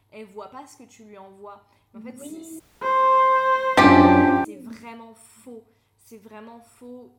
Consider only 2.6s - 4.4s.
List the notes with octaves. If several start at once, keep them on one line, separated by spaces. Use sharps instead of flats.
C5
F#2 F3 C#4 D4 G4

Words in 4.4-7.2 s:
c'est vraiment faux. C'est vraiment faux.